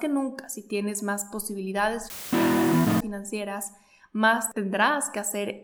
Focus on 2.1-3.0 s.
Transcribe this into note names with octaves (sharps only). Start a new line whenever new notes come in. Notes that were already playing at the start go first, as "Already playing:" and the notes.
B3 D4 E4 F#4
E3 B3
A2 F3 A3 D#4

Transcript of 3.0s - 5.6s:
financieras, más tendrás que hacer